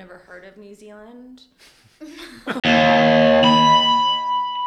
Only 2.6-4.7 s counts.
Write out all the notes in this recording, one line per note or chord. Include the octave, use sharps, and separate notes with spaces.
D#2
B5